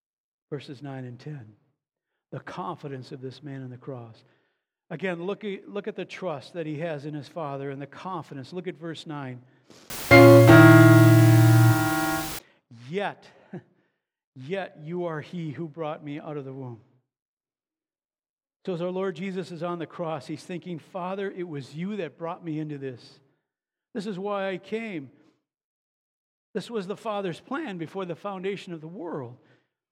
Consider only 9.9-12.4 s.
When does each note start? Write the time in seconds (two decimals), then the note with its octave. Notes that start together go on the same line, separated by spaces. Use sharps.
10.11 A#2 C#4 F4 C7
10.48 D#3 E4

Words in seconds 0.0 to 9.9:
Verses 9 and 10. The confidence of this man on the cross. Again, look look at the trust that he has in his Father and the confidence. Look at verse 9.